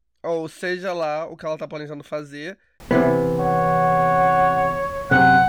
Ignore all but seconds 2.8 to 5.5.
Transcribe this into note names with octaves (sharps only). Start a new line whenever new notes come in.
C3 E3 B3
C#5 F#5
F#2 C3 F#5